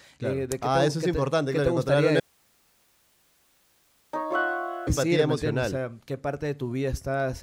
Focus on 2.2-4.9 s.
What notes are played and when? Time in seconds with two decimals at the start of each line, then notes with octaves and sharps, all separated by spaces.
4.13 D#4 C#5
4.30 F4 C#5 E5 F#5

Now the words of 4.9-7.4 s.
empatía emocional. O sea, ¿qué parte de tu vida estás?